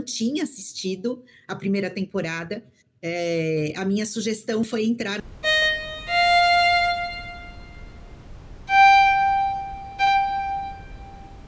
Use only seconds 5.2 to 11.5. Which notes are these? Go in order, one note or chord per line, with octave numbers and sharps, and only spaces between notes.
D#5
F5
G5
G5